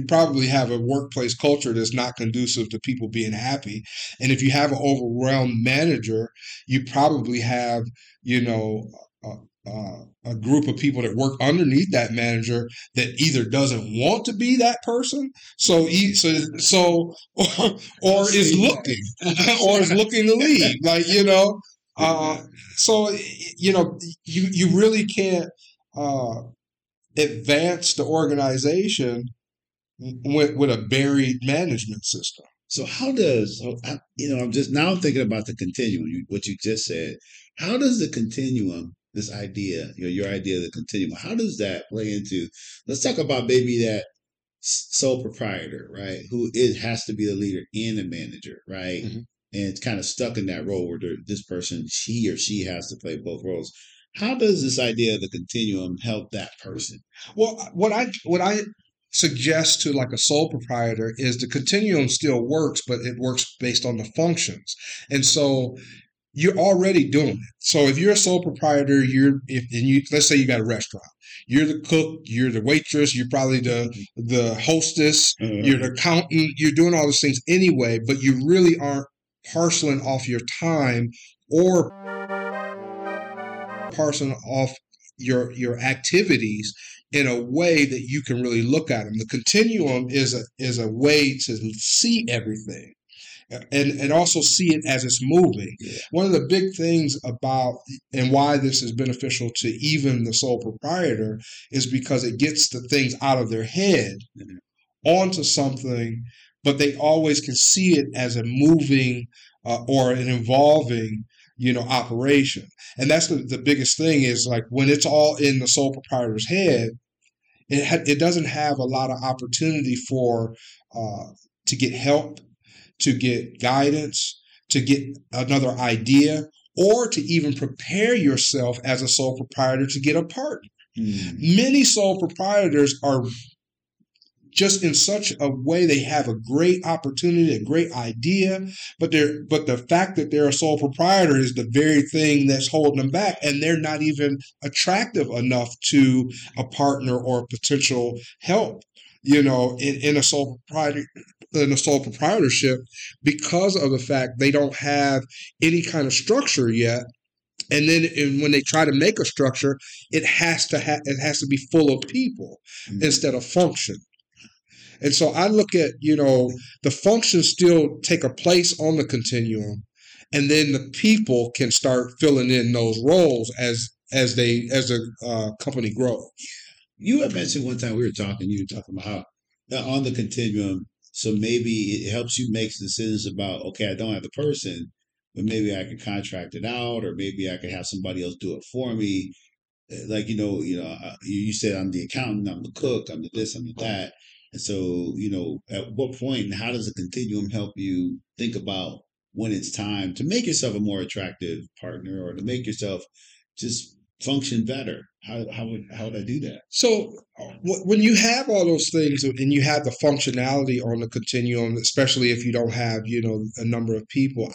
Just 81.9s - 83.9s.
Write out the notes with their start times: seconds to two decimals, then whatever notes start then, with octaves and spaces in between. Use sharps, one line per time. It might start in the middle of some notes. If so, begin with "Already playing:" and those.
Already playing: G3
82.05 A#4 D5
82.28 G3 A#4 D5
82.51 C5 D#5
82.75 A2
83.05 D#5 G5
83.21 G3
83.36 D5 F#5
83.67 A2 C5 D#5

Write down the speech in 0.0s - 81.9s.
probably have a workplace culture that's not conducive to people being happy. And if you have an overwhelmed manager, you probably have, you know, a, a, a group of people that work underneath that manager that either doesn't want to be that person, so so so, or, or is looking, or is looking to leave. Like you know, uh, so you know, you you really can't uh, advance the organization with with a buried management system. So how does you know? I'm just now I'm thinking about the continuum. What you just said. How does the continuum, this idea, you know, your idea of the continuum, how does that play into? Let's talk about maybe that sole proprietor, right? Who is has to be the leader and the manager, right? Mhm. And it's kind of stuck in that role where this person, she or she, has to play both roles. How does this idea of the continuum help that person? Well, what I what I suggest to like a sole proprietor is the continuum still works, but it works based on the functions. And so you're already doing it. So if you're a sole proprietor, you're if and you let's say you got a restaurant, you're the cook, you're the waitress, you're probably the the hostess, Uh, you're the accountant, you're doing all those things anyway, but you really aren't parceling off your time or